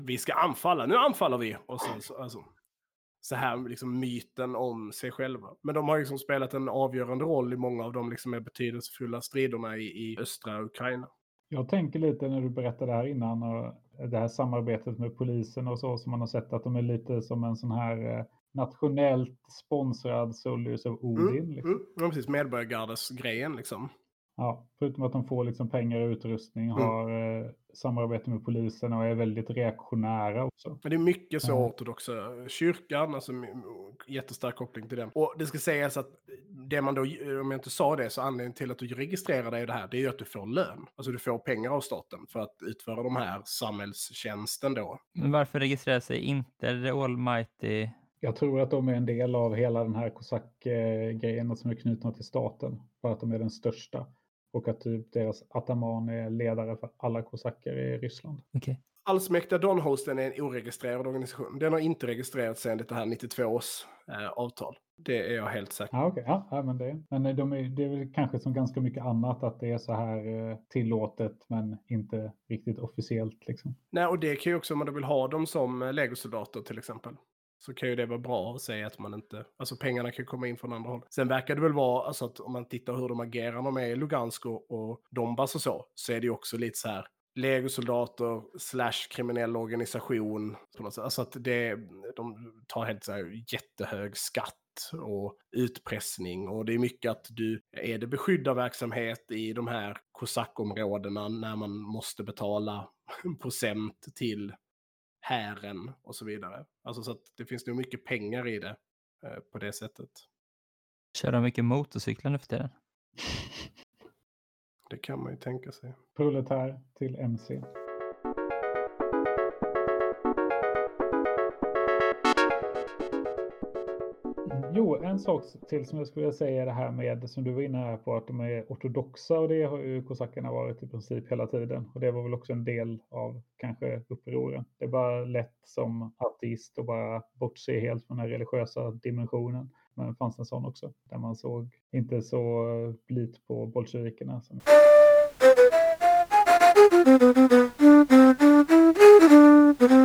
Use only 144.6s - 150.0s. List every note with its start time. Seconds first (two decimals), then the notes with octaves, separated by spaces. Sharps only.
144.68 D5
145.41 C5
145.57 B4
145.71 E5
146.01 F5
146.31 G#5
146.46 F5
146.60 F5
146.76 G#4
146.91 F4
147.05 C4
147.20 B3
147.35 C4
147.50 B3
147.81 D4
148.10 C4
148.40 D4
148.69 E4
148.95 F4
148.99 G#4
149.20 E4
149.29 D4
149.80 B3
149.88 C4